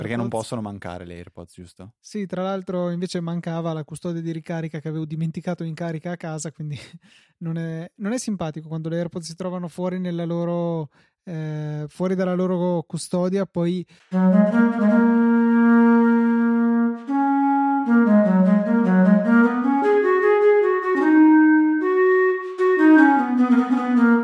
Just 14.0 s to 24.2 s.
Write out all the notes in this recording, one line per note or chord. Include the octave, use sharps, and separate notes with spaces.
F#3
G#3
G#3
A#3
A#3
G#3
A#3
C#4
A#3
G#3
F#3
G#3
A#3
F#3
G#3
A#3
B3
C#4
G#4
F#4
G#4
G#4
F#4
F#4
C#4
D#4
F#4
F#4
D#4
C#4
B3
B3
A#3
B3
C#4
B3
A#3